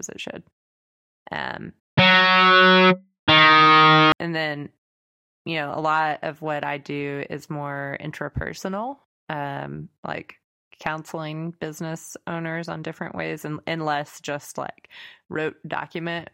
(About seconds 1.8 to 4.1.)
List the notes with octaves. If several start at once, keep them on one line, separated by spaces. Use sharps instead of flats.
F#3
D#3